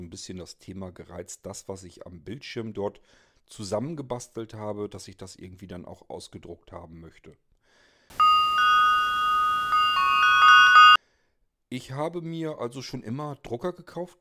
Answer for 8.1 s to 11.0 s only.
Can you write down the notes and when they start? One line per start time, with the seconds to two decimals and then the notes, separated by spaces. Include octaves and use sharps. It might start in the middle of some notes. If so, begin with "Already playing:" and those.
8.20 D#6
8.58 F#6
9.72 D#6
9.96 C#6
10.23 F#6
10.42 D#6
10.48 F#6
10.67 F#6
10.75 D#6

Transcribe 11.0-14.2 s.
Ich habe mir also schon immer Drucker gekauft.